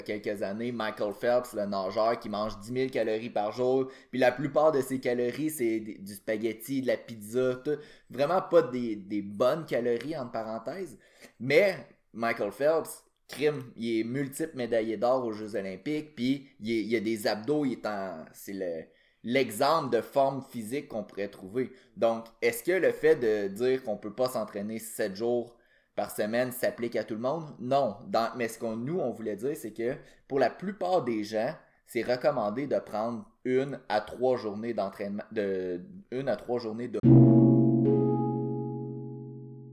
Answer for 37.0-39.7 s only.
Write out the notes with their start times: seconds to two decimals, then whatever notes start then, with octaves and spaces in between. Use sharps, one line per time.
37.03 C3 A3 A#3 C#4 E4 F4
37.85 G#4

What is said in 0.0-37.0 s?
quelques années. Michael Phelps, le nageur, qui mange 10 000 calories par jour, puis la plupart de ses calories, c'est du spaghetti, de la pizza, tout. Vraiment pas des, bonnes calories, entre parenthèses. Mais Michael Phelps, crime, il est multiple médaillé d'or aux Jeux Olympiques, puis il, il a des abdos, il est en... C'est le l'exemple de forme physique qu'on pourrait trouver. Donc, est-ce que le fait de dire qu'on peut pas s'entraîner 7 jours par semaine s'applique à tout le monde? Non. Mais ce qu'on nous, on voulait dire, c'est que pour la plupart des gens, c'est recommandé de prendre une à trois journées d'entraînement, de, une à trois journées de